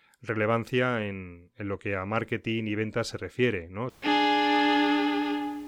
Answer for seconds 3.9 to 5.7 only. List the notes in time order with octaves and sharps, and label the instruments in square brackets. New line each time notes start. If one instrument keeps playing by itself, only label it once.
[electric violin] D4 G#4